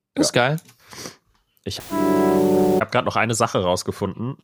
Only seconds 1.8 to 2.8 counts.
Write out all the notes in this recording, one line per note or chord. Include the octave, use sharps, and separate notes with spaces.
G2 D3 F#3 E4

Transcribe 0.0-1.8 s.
Das ist geil. Ich